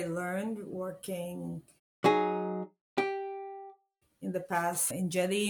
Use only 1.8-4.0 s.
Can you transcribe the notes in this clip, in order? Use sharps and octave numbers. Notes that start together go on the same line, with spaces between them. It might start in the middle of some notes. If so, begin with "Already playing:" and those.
F#3 D#4 G#4
G4